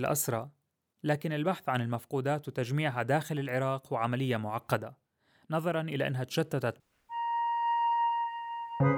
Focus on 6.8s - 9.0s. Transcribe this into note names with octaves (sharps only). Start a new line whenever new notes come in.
A#5
C#3 B4 C5 D#6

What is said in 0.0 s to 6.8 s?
الأسرى لكن البحث عن المفقودات وتجميعها داخل العراق هو عملية معقدة نظرا إلى أنها تشتتت